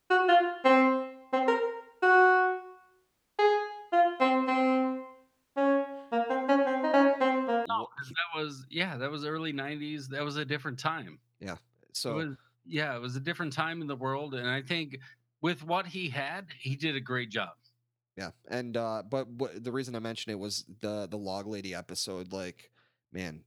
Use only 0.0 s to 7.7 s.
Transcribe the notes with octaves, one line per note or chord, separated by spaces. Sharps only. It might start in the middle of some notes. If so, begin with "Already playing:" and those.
F#4
F4
C4
C4
A#4
F#4
G#4
F4
C4
C4
C#4
A#3
C4
C#4
C4
D#4
C#4
C4
A#3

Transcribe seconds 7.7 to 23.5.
No, what 'cause he- that was yeah, that was early 90s. That was a different time. Yeah. So it was yeah, it was a different time in the world and I think with what he had, he did a great job. Yeah, and uh, but what, the reason I mentioned it was the the log lady episode. Like, man,